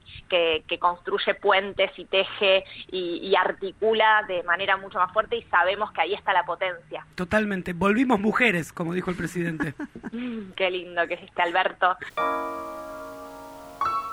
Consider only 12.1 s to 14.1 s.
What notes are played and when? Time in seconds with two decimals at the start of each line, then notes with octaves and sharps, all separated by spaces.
12.17 A#3 C#4 E4 D#5 D6
13.81 C#6 E6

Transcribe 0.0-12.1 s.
que, construye puentes y teje y, articula de manera mucho más fuerte y sabemos que ahí está la potencia. Totalmente, volvimos mujeres, como dijo el presidente. Qué lindo que es este Alberto.